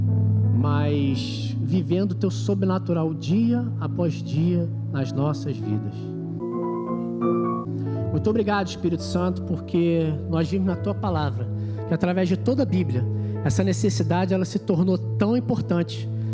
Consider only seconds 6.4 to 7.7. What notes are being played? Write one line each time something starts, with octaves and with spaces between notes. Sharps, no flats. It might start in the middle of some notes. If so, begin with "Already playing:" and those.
Already playing: A#2 F3 B5
A#2 F3 C6
B5
C6
A#2 F3 C6
A#2 F3 D6
D6
C#6